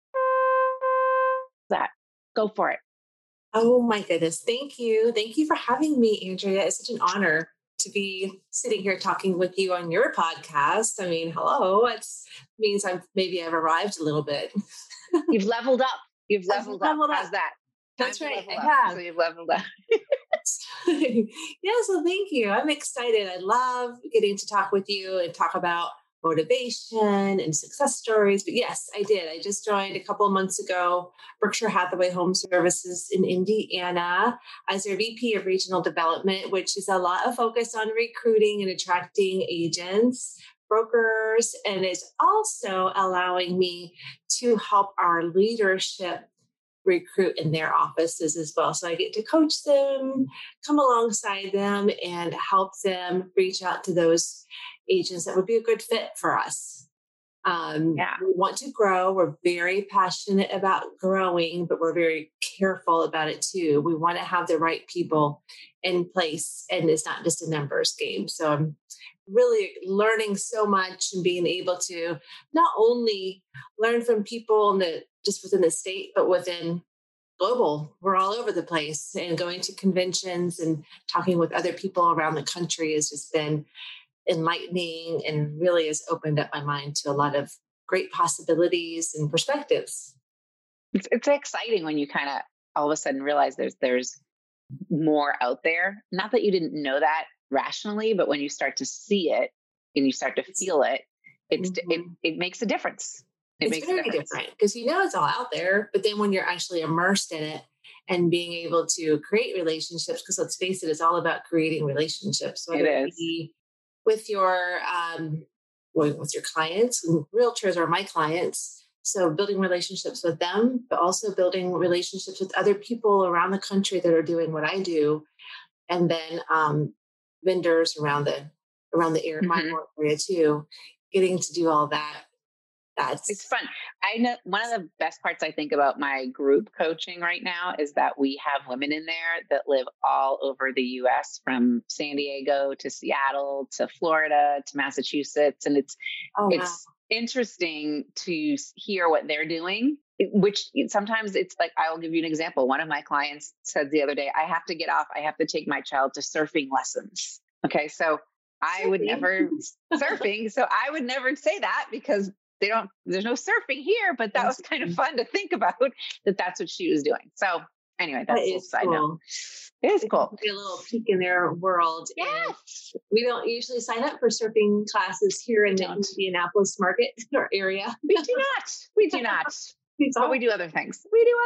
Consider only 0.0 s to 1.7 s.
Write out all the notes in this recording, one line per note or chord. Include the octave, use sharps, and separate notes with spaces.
C5
C5